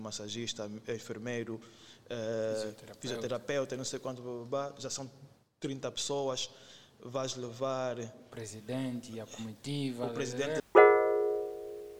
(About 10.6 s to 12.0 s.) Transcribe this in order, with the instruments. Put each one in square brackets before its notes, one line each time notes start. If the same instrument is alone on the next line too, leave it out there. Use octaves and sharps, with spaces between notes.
[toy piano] F4 G#4 A#4 C5 D#5 F#5